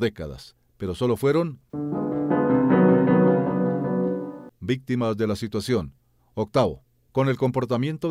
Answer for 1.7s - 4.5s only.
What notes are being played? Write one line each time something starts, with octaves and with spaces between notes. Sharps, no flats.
D3
F3 G#3 B3
D3
F3 G#3 B3
C3
D#3 F#3 B3
C3
D#3 F#3 B3
C#3
F#3 B3 D4
C#3
F#3 B3 D4